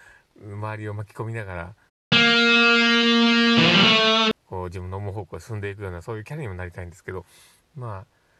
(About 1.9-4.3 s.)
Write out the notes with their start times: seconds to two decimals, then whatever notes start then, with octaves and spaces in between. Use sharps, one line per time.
2.13 A#3
3.58 E3
3.67 F3
3.74 G3
3.83 A3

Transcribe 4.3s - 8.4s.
こう、自分の思う方向へ進んでいくような、そういうキャラにもなりたいんですけど、まあ、